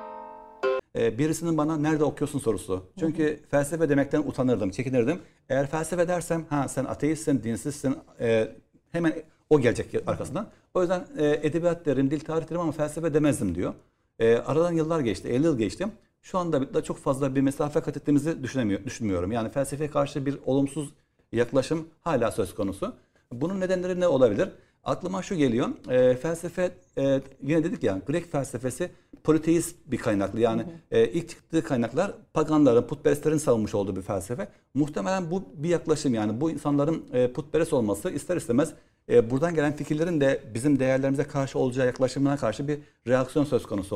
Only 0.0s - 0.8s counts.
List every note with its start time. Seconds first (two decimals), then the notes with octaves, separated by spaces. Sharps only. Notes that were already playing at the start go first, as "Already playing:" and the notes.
Already playing: A3 C4 D#4
0.63 C4 G4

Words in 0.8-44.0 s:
e, birisinin bana nerede okuyorsun sorusu. Çünkü felsefe demekten utanırdım, çekinirdim. Eğer felsefe dersem ha sen ateistsin, dinsizsin e, hemen o gelecek arkasından. O yüzden e, edebiyat derim, dil tarih derim ama felsefe demezdim diyor. E, aradan yıllar geçti, 50 yıl geçti. Şu anda da çok fazla bir mesafe kat ettiğimizi düşünmüyorum. Yani felsefeye karşı bir olumsuz yaklaşım hala söz konusu. Bunun nedenleri ne olabilir? aklıma şu geliyor. E, felsefe e, yine dedik ya Grek felsefesi politeist bir kaynaklı. Yani e, ilk çıktığı kaynaklar paganların, putperestlerin savunmuş olduğu bir felsefe. Muhtemelen bu bir yaklaşım yani bu insanların e, putperest olması ister istemez e, buradan gelen fikirlerin de bizim değerlerimize karşı olacağı yaklaşımına karşı bir reaksiyon söz konusu